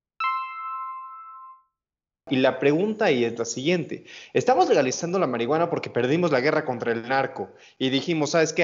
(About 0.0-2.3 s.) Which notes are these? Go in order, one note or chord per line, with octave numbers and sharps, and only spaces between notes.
C6 E6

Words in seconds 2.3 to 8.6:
Y la pregunta ahí es la siguiente. Estamos legalizando la marihuana porque perdimos la guerra contra el narco y dijimos, sabes que